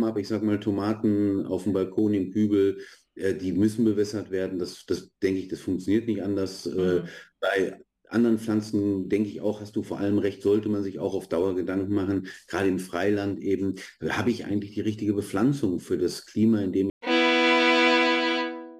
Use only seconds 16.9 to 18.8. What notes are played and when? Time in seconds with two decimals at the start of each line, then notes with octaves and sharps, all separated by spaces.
17.04 B3 E4